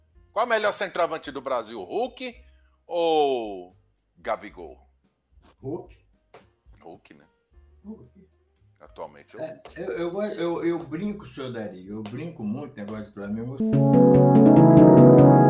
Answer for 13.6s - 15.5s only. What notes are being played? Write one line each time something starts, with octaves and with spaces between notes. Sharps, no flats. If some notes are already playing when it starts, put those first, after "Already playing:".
Already playing: A3
C#3 C#4
F#3 B3
C#3 C#4
A3 C#4
D#4
C#3 E3 E4
D#3 F#3 D#4
C#3 B3
C#3 C#4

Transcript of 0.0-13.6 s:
Qual é o melhor centroavante do Brasil? O Hulk ou Gabigol? Hulk. Hulk, né? Hulk. Atualmente. Eu... É, eu, eu, eu, eu, brinco, senhor Dari, eu brinco muito negócio do Flamengo, eu